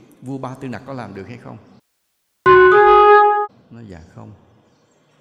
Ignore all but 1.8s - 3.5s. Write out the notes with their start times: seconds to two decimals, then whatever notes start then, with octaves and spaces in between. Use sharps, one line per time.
2.46 F#4 C6 F#6
2.72 G#4 D#6